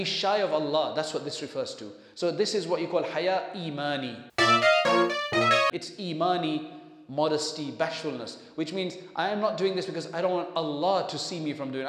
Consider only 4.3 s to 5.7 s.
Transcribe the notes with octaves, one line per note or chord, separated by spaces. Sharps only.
A#2 D5 E5
D#5 F5
F3 A#3 C#5
D5
A#2 D#5
E5
C#5 D#5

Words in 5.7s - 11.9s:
It's imani modesty, bashfulness, which means I am not doing this because I don't want Allah to see me from doing it.